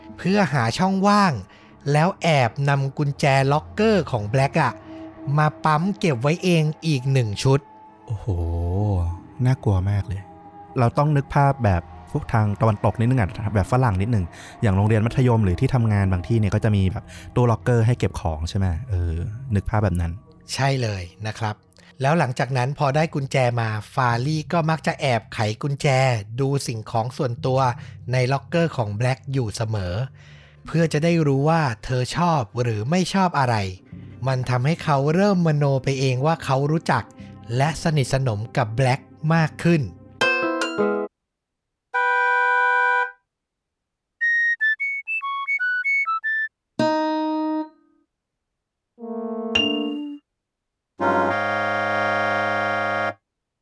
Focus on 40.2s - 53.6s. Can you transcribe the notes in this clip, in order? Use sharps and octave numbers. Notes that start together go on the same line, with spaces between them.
B3 F4 C5
E4
F6
G#3 B3 E5
B4 G5
A#6
A6
C#7
E7
C#6
C#7
F#6
C#7
E6
A6
D#4
A3 A#3
D4 F7
G2 F#3 G#3 C#4 D#4 F4
G#2 C#5 D#5 F5 G5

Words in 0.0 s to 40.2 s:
เพื่อหาช่องว่างแล้วแอบนำกุญแจล็อกเกอร์ของแบล็กอะมาปั๊มเก็บไว้เองอีกหนึ่งชุดโอ้โหน่ากลัวมากเลยเราต้องนึกภาพแบบพวกทางตะวันตกนิดนึงอะแบบฝรั่งนิดนึงอย่างโรงเรียนมัธยมหรือที่ทำงานบางที่เนี่ยก็จะมีแบบตู้ล็อกเกอร์ให้เก็บของใช่ไหมเออนึกภาพแบบนั้นใช่เลยนะครับแล้วหลังจากนั้นพอได้กุญแจมาฟารี่ก็มักจะแอบไขกุญแจดูสิ่งของส่วนตัวในล็อกเกอร์ของแบล็กอยู่เสมอเพื่อจะได้รู้ว่าเธอชอบหรือไม่ชอบอะไรมันทำให้เขาเริ่มมโนไปเองว่าเขารู้จักและสนิทสนมกับแบล็กมากขึ้น